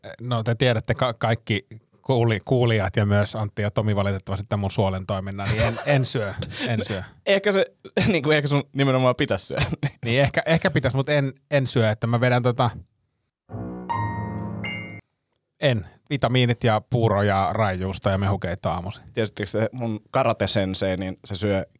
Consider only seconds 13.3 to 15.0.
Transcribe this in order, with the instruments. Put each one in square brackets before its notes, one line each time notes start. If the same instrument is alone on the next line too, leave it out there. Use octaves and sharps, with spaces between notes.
[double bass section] B1
[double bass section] G#1 F2 A2 [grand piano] A#5 C6
[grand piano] C7 C#7 F7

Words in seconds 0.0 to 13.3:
no te tiedätte ka- kaikki kuuli, kuulijat ja myös Antti ja Tomi valitettavasti tämän mun suolen toiminnan, niin en, en syö, en syö. Ehkä se, niin kuin ehkä sun nimenomaan pitäisi syödä. Niin ehkä, ehkä pitäisi, mutta en, en syö, että mä vedän tota,